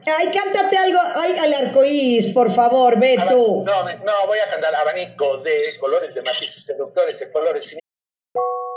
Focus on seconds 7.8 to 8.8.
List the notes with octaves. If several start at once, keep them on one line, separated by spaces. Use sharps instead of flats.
B4 F#5 C#6